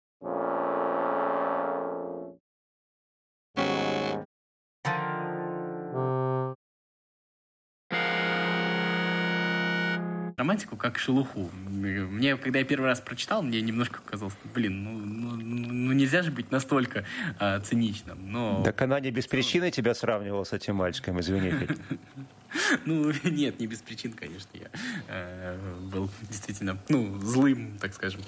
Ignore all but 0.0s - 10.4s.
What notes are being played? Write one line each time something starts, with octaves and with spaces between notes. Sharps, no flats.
A#1 F2 A#2 A3 C#4
D#2 G#2 D#3 F#3 G3 B3 C#4
D3 D#3 F3
C3
F3 G#3 A#4 F5 F#5